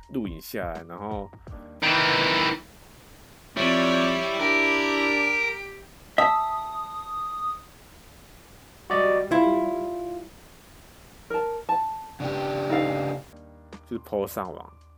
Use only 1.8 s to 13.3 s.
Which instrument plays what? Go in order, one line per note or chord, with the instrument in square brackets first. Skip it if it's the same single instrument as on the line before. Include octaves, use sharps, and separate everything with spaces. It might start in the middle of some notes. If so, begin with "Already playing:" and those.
[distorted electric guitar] D#3 E3
[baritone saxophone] F2 [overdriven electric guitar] G3 [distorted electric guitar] E4 [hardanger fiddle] C#5 D5
[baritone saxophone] D4 [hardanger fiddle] G4 [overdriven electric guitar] A#4
[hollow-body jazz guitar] E5 [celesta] A5 B6 [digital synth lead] D#6
[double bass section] G3 [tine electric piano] F#4 D5 D#5
[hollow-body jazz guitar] E4 [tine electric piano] F4
[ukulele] A#4 A5
A5
[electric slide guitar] C#3 D4 G4
[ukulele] D#4 A4 F5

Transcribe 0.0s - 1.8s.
录影下来，然后